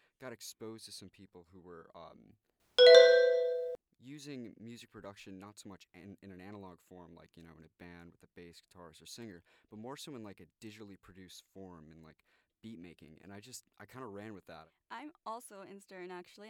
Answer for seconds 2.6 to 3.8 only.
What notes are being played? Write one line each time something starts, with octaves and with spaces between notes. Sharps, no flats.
B4
E5
C5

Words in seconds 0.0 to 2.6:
got exposed to some people who were um,